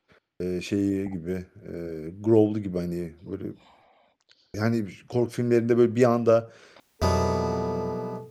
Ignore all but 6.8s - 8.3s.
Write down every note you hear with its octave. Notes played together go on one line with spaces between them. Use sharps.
C2 F2 B2 F3 F#3 B3 A4